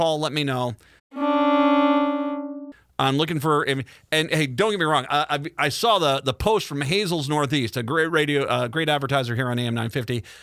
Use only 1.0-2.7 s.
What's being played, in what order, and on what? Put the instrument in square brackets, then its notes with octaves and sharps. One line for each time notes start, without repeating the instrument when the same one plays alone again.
[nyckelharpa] C#4 D4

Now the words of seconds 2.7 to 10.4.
I'm looking for and, hey, don't get me wrong. I, I, I, saw the the post from Hazel's Northeast, a great radio, uh, great advertiser here on AM 950,